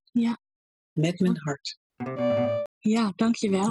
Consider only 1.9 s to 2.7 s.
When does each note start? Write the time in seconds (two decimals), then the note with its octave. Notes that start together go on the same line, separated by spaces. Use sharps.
2.00 B2
2.06 C3
2.18 B2 D5
2.30 A2
2.37 B2
2.43 A2